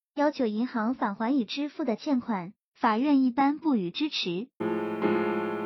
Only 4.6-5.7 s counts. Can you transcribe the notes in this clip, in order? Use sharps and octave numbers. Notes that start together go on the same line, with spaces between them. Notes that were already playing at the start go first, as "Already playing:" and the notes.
Already playing: A2 F3 G#3
A2 F3 G#3